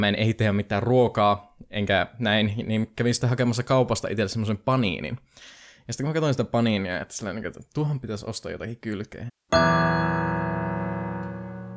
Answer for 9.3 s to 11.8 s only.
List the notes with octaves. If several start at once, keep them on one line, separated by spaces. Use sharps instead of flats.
E2 A#2 F#3 E5 D6 F#6 G#6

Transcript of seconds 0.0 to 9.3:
mä en ehdi tehdä mitään ruokaa, enkä näin, niin kävin sitten hakemassa kaupasta itselle semmoisen paniinin. Ja sitten kun mä katsoin sitä paniinia, että, sillä, että tuohon pitäisi ostaa jotakin kylkeä,